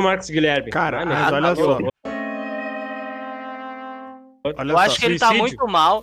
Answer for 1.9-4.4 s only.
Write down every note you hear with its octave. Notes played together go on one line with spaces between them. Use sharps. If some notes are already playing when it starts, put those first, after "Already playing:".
A3 C4 C#4 D#5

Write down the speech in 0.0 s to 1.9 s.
ou Marcos Guilherme? Cara, mas olha só.